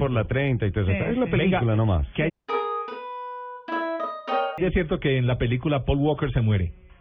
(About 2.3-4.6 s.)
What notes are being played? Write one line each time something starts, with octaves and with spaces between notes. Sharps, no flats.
G#4 A#4 D#6
B4
E4 E5
D#5
A#4 C#5 D#5 G5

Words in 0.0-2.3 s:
por la 30 y todo eso. Sí, es la película Venga, nomás. Que hay